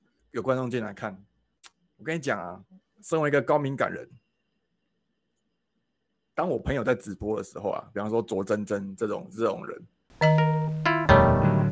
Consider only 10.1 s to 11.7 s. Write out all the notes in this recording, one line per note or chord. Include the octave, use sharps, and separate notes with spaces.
D#3 D#5 A#5
A#4
E4 F4
D#1 F2 B2 D#3 G3 A3 C#5
A2 D3 F#3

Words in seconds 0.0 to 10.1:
有观众进来看？我跟你讲啊，身为一个高敏感人，当我朋友在直播的时候啊，比方说卓真真这种这种人，